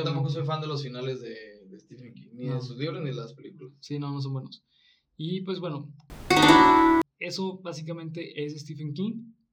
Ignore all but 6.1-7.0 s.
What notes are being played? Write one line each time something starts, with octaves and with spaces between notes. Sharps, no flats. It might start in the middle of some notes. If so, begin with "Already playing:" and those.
F#4
D#4
D4
E4